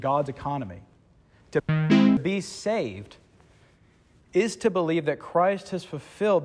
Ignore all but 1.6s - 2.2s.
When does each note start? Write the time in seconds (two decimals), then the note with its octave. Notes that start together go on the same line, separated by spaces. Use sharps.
1.69 D#3
1.90 G#3 C4 E4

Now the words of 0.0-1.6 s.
God's economy. To